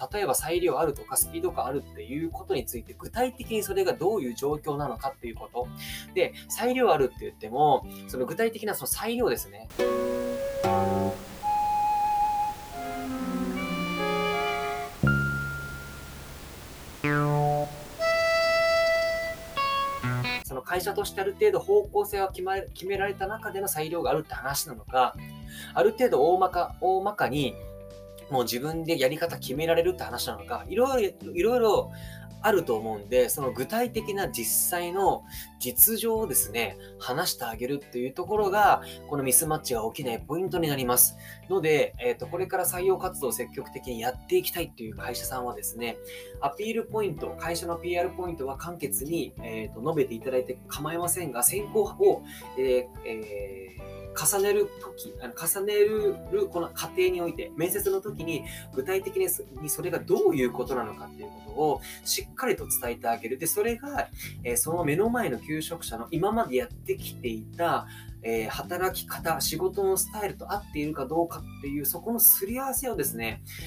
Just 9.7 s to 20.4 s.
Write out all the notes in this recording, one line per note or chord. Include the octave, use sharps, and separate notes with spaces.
B3 F#4 C#5
G2 F#4
G#5
C4 G#4 F5
F#3 B3 C4
F3 D4 D5
F3 G#4 C#5
F5 C#6 D6 B6
C#2 F6
D3
E5
C#5
B2
B3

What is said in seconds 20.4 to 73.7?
その会社としてある程度方向性が決められた中での裁量があるって話なのか、ある程度大まか、大まかに、もう自分でやり方決められるって話なのか、いろいろ、いろいろあると思うんで、その具体的な実際の実情をですね、話してあげるっていうところが、このミスマッチが起きないポイントになります。ので、えっ、ー、と、これから採用活動を積極的にやっていきたいっていう会社さんはですね、アピールポイント、会社の PR ポイントは簡潔に、えーと、述べていただいて構いませんが、先行を、えーえー重ねるとき、あの重ねるこの過程において、面接の時に具体的にそれがどういうことなのかっていうことをしっかりと伝えてあげる。で、それが、えその目の前の求職者の今までやってきていた、えー、働き方、仕事のスタイルと合っているかどうかっていう、そこのすり合わせをですね、